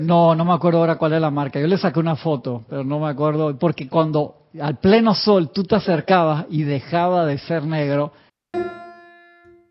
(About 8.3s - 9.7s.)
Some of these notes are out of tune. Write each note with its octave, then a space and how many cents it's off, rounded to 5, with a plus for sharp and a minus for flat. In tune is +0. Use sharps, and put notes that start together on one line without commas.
F4 -20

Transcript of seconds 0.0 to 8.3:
No, no me acuerdo ahora cuál es la marca. Yo le saqué una foto, pero no me acuerdo. Porque cuando al pleno sol tú te acercabas y dejaba de ser negro,